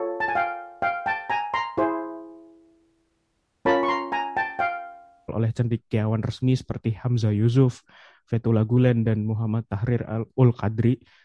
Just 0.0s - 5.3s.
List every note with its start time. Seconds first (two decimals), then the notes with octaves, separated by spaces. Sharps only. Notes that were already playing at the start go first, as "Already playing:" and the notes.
Already playing: F4 A4 C#5
0.20 A5
0.28 G#5
0.35 F5 G5
0.82 F5 G5
1.06 G5 A5
1.30 G#5 A#5
1.54 A#5 C6
1.77 E4 G#4 C5
3.65 C#4 F4 A#4 C#5 A5 B5
3.83 C#6
3.88 A#5 C6
4.12 G#5 A#5
4.37 G5 A5
4.59 F5 G5